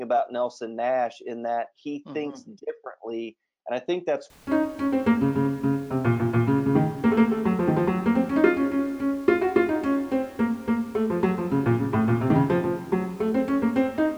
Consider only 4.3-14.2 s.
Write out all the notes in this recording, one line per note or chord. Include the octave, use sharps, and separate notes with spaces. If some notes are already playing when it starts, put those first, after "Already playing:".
C#4
D#4
C#4
C4
A#3
C#3
C#3
C#3
C3
A#2
A#2
A#2
C#3
C#3
D#3
A#3
A3
A#3
A3
F#3
F3
D#3
F3
F#3
A#3
C4
C#4
D#4
F4
C#4
C#4
C#4
F4
F#4
F4
D#4
C#4
C4
A#3
A#3
A3
F3
F#3
F3
C#3
A#2
C#3
A2
A#2
C3
D#3
C#3
F3
F3
F#3
A3
C4
C#4
A#3
C4
D#4